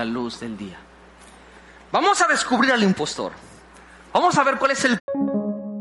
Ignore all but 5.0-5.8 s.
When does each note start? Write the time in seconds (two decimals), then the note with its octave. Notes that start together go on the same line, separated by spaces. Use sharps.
5.08 C#5
5.15 C#4
5.21 G#3
5.28 C#5
5.34 G#3